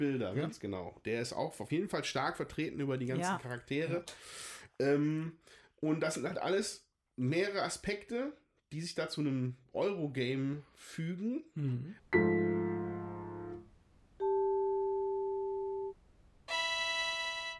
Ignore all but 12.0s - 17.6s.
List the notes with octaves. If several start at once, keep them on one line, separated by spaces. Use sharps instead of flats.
G#2 F3 A3 B6
G4 A5
E5 B5